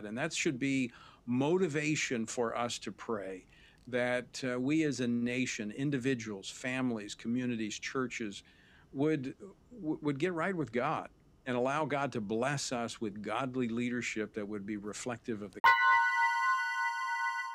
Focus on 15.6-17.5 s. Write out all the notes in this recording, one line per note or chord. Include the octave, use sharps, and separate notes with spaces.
A#5 C6 F#6 B6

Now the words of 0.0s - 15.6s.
And that should be motivation for us to pray that uh, we as a nation, individuals, families, communities, churches, would, would get right with God and allow God to bless us with godly leadership that would be reflective of the